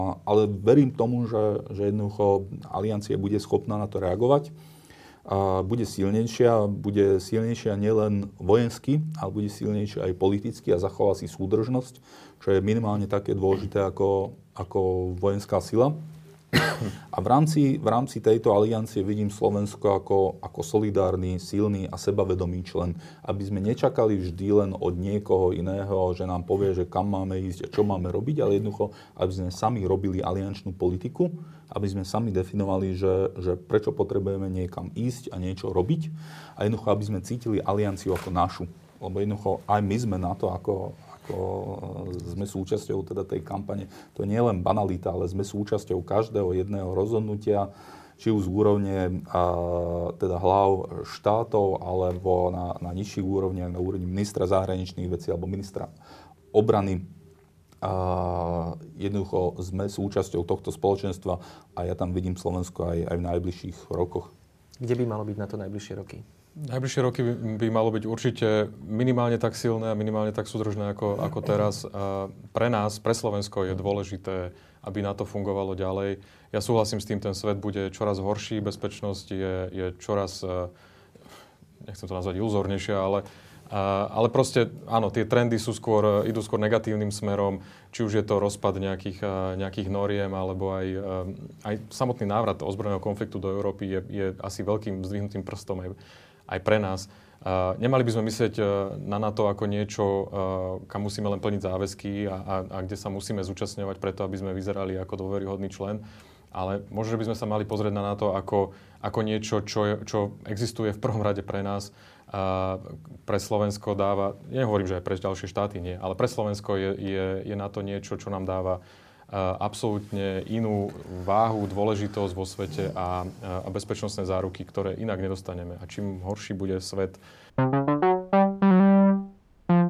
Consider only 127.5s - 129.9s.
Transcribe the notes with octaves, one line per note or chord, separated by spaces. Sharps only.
C3
C#3
D3
F#3
G3
G3
F#3
G3
F3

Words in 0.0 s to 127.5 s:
ale verím tomu, že, že jednoducho aliancia bude schopná na to reagovať. a bude silnejšia, bude silnejšia nielen vojensky, ale bude silnejšia aj politicky a zachová si súdržnosť, čo je minimálne také dôležité ako, ako vojenská sila. A v rámci, v rámci tejto aliancie vidím Slovensko ako, ako solidárny, silný a sebavedomý člen. Aby sme nečakali vždy len od niekoho iného, že nám povie, že kam máme ísť a čo máme robiť, ale jednoducho, aby sme sami robili aliančnú politiku, aby sme sami definovali, že, že prečo potrebujeme niekam ísť a niečo robiť a jednoducho, aby sme cítili alianciu ako našu. Lebo jednoducho aj my sme na to ako, ako e, sme súčasťou teda tej kampane. To nie je len banalita, ale sme súčasťou každého jedného rozhodnutia, či už z úrovne a, teda hlav štátov, alebo na, na nižších úrovniach, na úrovni ministra zahraničných vecí alebo ministra obrany. A jednoducho sme súčasťou tohto spoločenstva a ja tam vidím Slovensko aj, aj v najbližších rokoch. Kde by malo byť na to najbližšie roky? Najbližšie roky by, by malo byť určite minimálne tak silné a minimálne tak súdržné ako, ako teraz. A pre nás, pre Slovensko je dôležité, aby na to fungovalo ďalej. Ja súhlasím s tým, ten svet bude čoraz horší, bezpečnosť je, je čoraz, e, nechcem to nazvať iluzórnejšia, ale, ale proste áno, tie trendy sú skôr, idú skôr negatívnym smerom, či už je to rozpad nejakých, nejakých noriem, alebo aj, e, aj samotný návrat ozbrojeného konfliktu do Európy je, je asi veľkým zdvihnutým prstom aj, aj pre nás. Uh, nemali by sme myslieť uh, na NATO ako niečo, uh, kam musíme len plniť záväzky a, a, a kde sa musíme zúčastňovať preto, aby sme vyzerali ako dôveryhodný člen. Ale možno, by sme sa mali pozrieť na NATO ako, ako niečo, čo, čo existuje v prvom rade pre nás. Uh, pre Slovensko dáva, nehovorím, že aj pre ďalšie štáty nie, ale pre Slovensko je, je, je na to niečo, čo nám dáva absolútne inú váhu, dôležitosť vo svete a, a bezpečnostné záruky, ktoré inak nedostaneme. A čím horší bude svet,